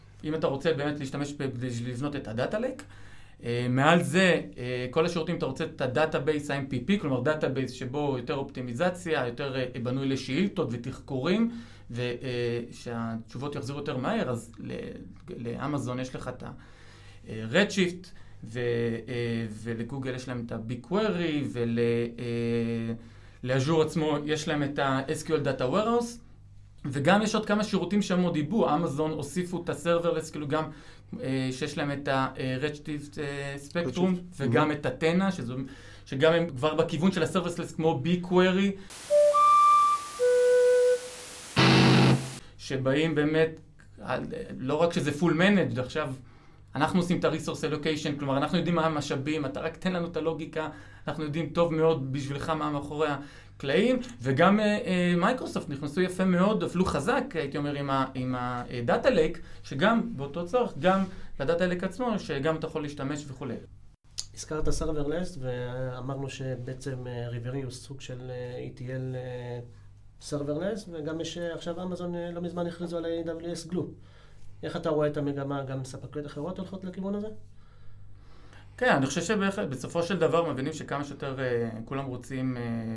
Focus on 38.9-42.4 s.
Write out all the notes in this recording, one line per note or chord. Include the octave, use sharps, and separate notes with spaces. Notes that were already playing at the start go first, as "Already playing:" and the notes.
D5
D6
B4
C3 F#3 A3 A#3 E4 G4